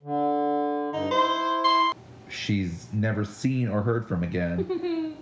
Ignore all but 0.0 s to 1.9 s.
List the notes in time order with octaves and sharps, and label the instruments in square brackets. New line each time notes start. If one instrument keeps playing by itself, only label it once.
[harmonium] D3
[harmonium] G2 [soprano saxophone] D#4
[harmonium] E4 [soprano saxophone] C5
[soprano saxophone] C6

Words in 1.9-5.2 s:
She's never seen or heard from again.